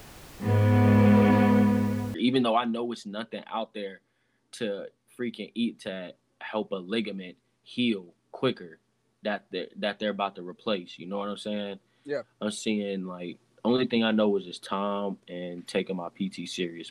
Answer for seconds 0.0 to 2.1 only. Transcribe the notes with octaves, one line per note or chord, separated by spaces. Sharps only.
G#2 B3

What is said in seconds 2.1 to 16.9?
Even though I know it's nothing out there to freaking eat to help a ligament heal quicker that they're, that they're about to replace. You know what I'm saying? Yeah. I'm seeing like only thing I know is just time and taking my PT serious,